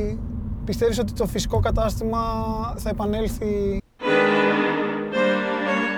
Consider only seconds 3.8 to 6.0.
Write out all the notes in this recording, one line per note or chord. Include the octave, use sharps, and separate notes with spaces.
D#3 G#3 B3 D4 B4
G3 A#3 D4 C5
C#5